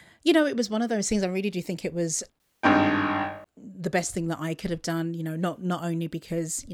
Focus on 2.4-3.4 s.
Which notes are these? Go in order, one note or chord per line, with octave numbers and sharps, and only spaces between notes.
G#1 G2 D#4 G5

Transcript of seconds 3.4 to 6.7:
the best thing that I could have done, you know, not not only because, you